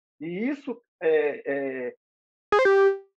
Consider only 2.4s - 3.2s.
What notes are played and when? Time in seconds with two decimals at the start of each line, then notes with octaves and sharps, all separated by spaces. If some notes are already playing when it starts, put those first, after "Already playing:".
2.52 G#4
2.59 C5
2.65 G4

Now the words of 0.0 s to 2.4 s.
E isso é, é,